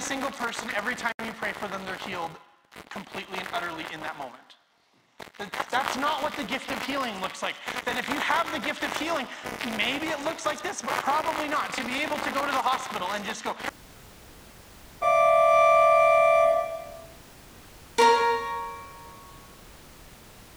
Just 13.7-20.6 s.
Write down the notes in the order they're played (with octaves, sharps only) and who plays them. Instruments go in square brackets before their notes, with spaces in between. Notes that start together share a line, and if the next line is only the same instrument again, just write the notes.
[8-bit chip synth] D5 E5 F5 [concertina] D6
[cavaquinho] A#4 C#5 A#5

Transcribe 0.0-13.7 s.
single person, every time you pray for them, they're healed completely and utterly in that moment. That's not what the gift of healing looks like. That if you have the gift of healing, maybe it looks like this, but probably not. To be able to go to the hospital and just go,